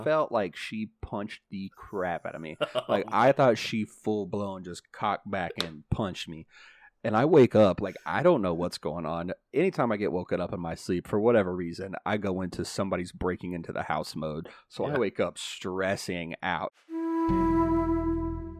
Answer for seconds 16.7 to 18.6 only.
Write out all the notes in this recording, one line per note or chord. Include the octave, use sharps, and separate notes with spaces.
E4
E1 F#3